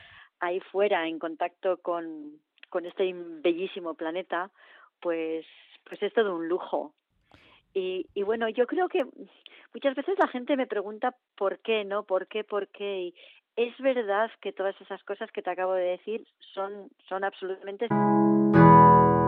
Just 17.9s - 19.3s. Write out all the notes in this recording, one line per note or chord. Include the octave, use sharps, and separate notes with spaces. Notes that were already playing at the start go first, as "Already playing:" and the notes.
Already playing: C#3 G#3 E4 G#4
E2 B2 B3 G#4 B4